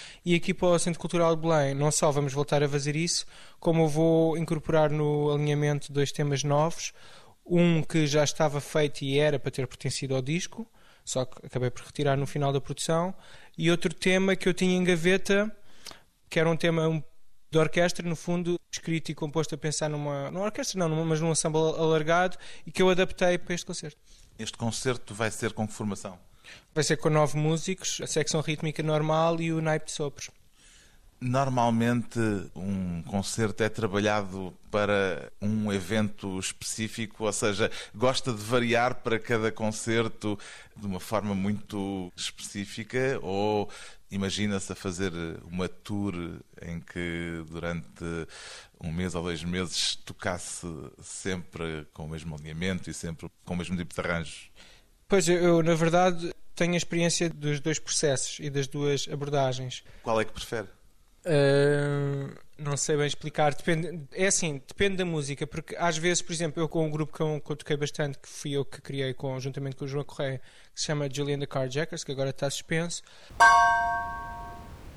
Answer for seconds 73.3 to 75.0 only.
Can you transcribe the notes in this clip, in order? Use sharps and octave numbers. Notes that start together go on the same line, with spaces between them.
F5 A#5 C#6 G6